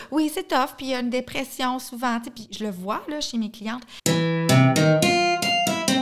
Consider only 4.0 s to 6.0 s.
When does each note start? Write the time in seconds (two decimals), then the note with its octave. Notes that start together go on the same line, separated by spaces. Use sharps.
4.06 E3
4.49 C3
4.76 D#3
5.02 F4
5.42 F5
5.67 E4
5.88 C4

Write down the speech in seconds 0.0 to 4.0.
Oui, c'est tough. Puis il y a une dépression souvent. Puis je le vois là, chez mes clientes.